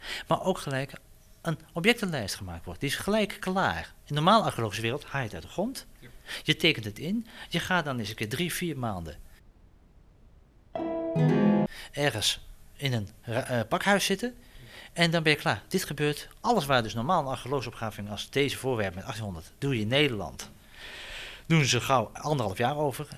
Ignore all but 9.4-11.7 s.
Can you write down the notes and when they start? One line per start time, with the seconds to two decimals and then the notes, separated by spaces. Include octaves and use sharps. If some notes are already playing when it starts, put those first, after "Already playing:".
10.75 E4 A#4 E5
11.15 D#3 B3 G#4
11.28 E3 F3 G#3 F#4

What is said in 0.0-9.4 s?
maar ook gelijk een objectenlijst gemaakt wordt. Die is gelijk klaar. In de normale archeologische wereld haal je het uit de grond, je tekent het in, je gaat dan eens een keer drie, vier maanden